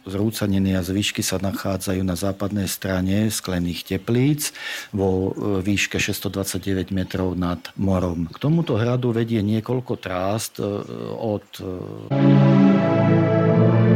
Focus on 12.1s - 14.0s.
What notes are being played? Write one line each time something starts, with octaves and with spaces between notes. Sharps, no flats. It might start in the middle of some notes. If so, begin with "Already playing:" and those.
Already playing: C#3 G3 C#4 E4
E5
A2 E3 A3 E4 E5
E5
A#2 F3 A3 D5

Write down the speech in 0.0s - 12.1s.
Zrúcaniny a zvyšky sa nachádzajú na západnej strane sklených teplíc vo e, výške 629 metrov nad morom. K tomuto hradu vedie niekoľko trást e, od e,